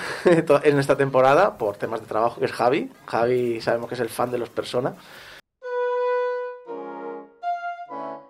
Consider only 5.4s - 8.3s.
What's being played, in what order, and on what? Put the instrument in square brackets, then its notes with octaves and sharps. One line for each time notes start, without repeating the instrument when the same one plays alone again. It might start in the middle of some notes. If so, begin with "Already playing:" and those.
[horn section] B4
F3 G#3 C#4 A#4
F5
D3 A3 C#4 E4 B4 B5